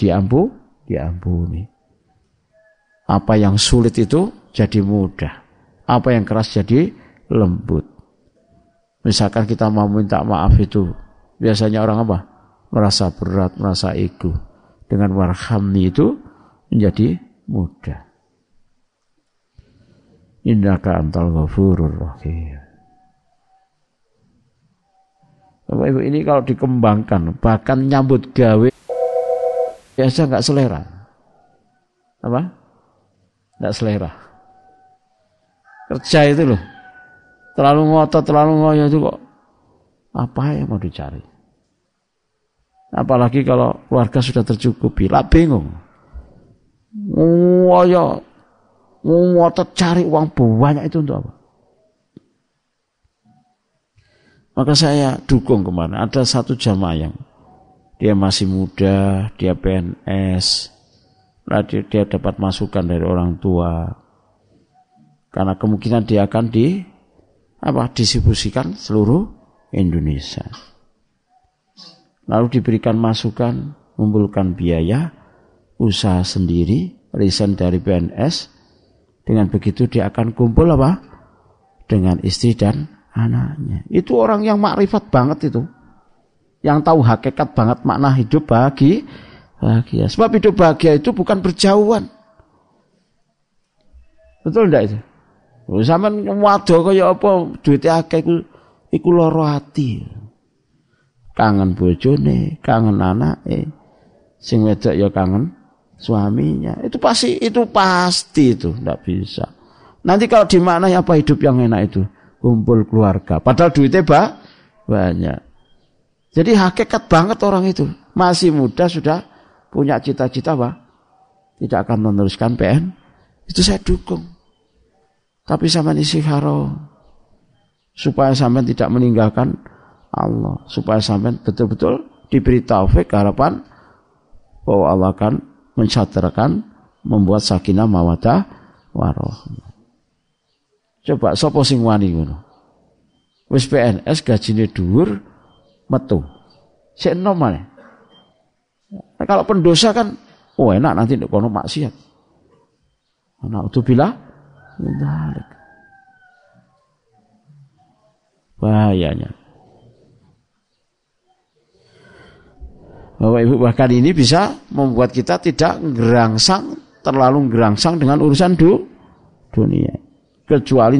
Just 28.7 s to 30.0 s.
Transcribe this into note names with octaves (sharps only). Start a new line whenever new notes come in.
B4 C5 E5 F#5